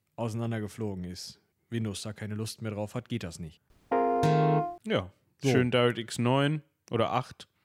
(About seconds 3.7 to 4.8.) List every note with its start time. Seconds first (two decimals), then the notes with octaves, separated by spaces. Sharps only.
3.92 C4 F4 G#4 A#4
4.23 D#3 A3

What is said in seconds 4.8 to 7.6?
Ja. So. Schön DirectX 9 oder 8.